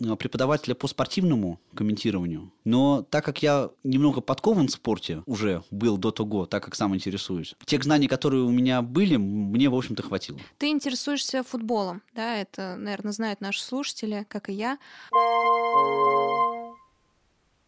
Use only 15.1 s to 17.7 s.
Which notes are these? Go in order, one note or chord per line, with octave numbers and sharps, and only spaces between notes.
A#3 C6
A#3
C#3
A#3